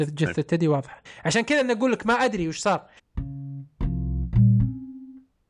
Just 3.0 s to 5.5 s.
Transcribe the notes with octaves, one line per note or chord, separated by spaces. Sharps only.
C#3
C2 F3
A#2 G3
C4 C#4